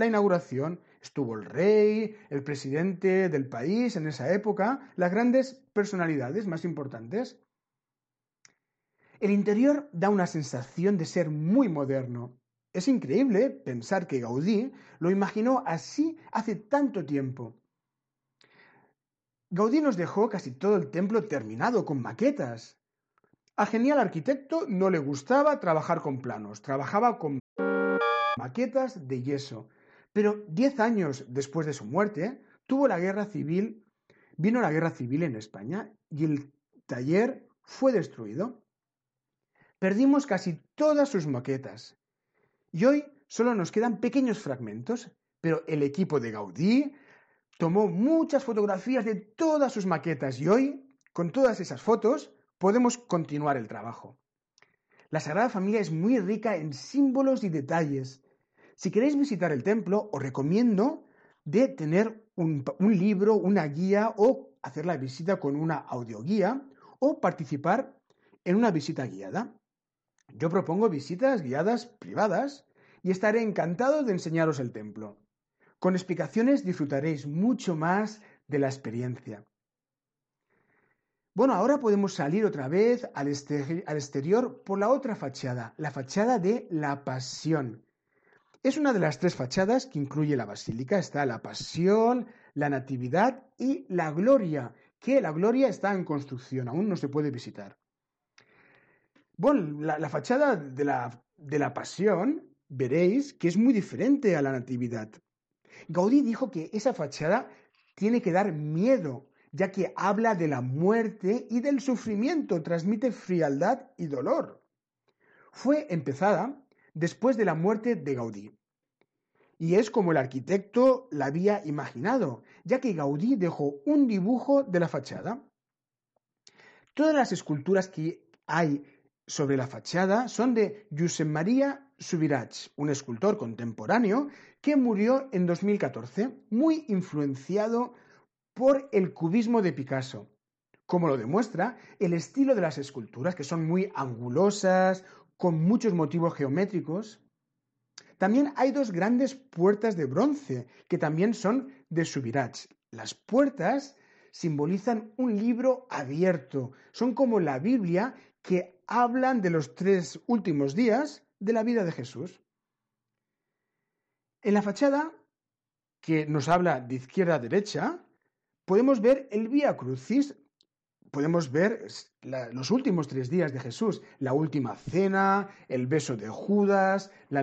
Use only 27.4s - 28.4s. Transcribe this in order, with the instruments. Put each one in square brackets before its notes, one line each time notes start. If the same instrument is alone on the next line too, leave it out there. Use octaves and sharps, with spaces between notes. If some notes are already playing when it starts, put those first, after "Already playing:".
[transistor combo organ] G3 C#4 [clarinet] A#4
[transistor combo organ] D5 G#5 D6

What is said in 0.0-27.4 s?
inauguración. Estuvo el rey, el presidente del país en esa época, las grandes personalidades más importantes. El interior da una sensación de ser muy moderno. Es increíble pensar que Gaudí lo imaginó así hace tanto tiempo. Gaudí nos dejó casi todo el templo terminado con maquetas. A genial arquitecto no le gustaba trabajar con planos, trabajaba con